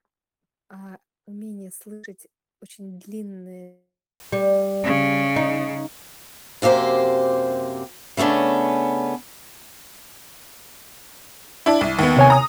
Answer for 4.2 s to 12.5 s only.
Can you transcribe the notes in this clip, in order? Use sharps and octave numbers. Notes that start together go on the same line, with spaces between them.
G3
C#3
D#4
F#2 C3 A#3 G4 C5
C#3 A3 B3 C#4 D4
D4 E4
C2
D#2 B3
C3 C#5 G#5
A#5 D#6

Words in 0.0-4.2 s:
а, умение слышать очень длинные,